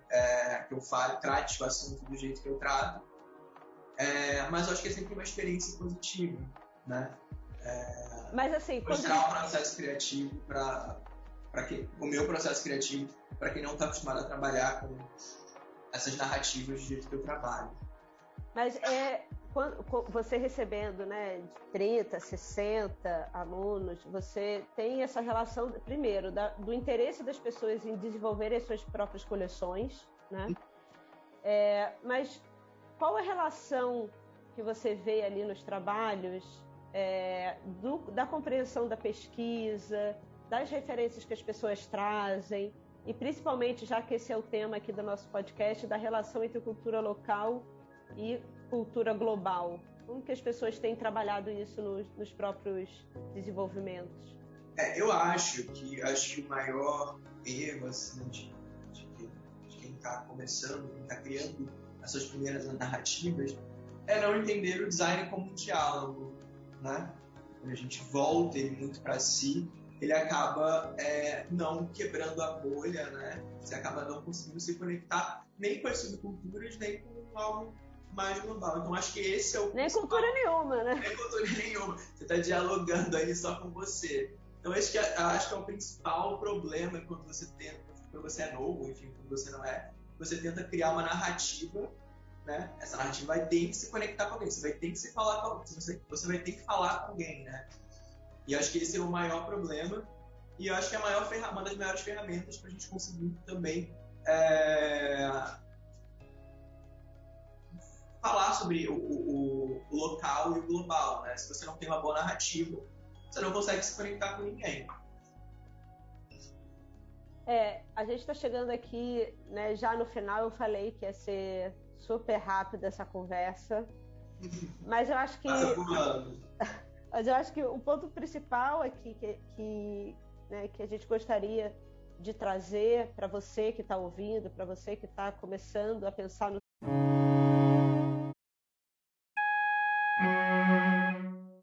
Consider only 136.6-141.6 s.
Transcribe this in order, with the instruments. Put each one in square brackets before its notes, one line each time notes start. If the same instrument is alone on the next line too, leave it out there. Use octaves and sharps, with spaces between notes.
[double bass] C#3 D#4
[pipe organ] G#5
[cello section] F#3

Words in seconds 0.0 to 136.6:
é, que eu fale, trate o assunto do jeito que eu trato. É, mas eu acho que é sempre uma experiência positiva, né? É, mas assim, mostrar quando... o processo criativo para para quem o meu processo criativo para quem não está acostumado a trabalhar com essas narrativas do jeito que eu trabalho. Mas é quando, você recebendo né, 30, 60 alunos, você tem essa relação, primeiro, da, do interesse das pessoas em desenvolverem as suas próprias coleções, né? É, mas qual a relação que você vê ali nos trabalhos é, do, da compreensão da pesquisa, das referências que as pessoas trazem, e principalmente, já que esse é o tema aqui do nosso podcast, da relação entre cultura local e cultura global? Como que as pessoas têm trabalhado isso nos, nos próprios desenvolvimentos? É, eu acho que acho que o maior erro assim, de, de, de quem está começando, quem está criando as suas primeiras narrativas, é não entender o design como um diálogo, né? Quando a gente volta ele muito para si, ele acaba é, não quebrando a bolha, né? Você acaba não conseguindo se conectar nem com as subculturas, nem com algo mais global. Então acho que esse é o. Nem cultura nenhuma, né? Nem cultura nenhuma. Você está dialogando aí só com você. Então acho que, acho que é o principal problema quando você tenta, quando você é novo, enfim, quando você não é, você tenta criar uma narrativa, né? Essa narrativa vai ter que se conectar com alguém, você vai ter que se falar com alguém, você, você vai ter que falar com alguém, né? E acho que esse é o maior problema. E eu acho que é maior uma das maiores ferramentas para a gente conseguir também é, falar sobre o, o, o, local e o global. Né? Se você não tem uma boa narrativa, você não consegue se conectar com ninguém. É, a gente está chegando aqui, né, já no final eu falei que ia ser super rápida essa conversa, mas eu acho que mas eu acho que o ponto principal aqui que, que, né, que a gente gostaria de trazer para você que está ouvindo, para você que está começando a pensar no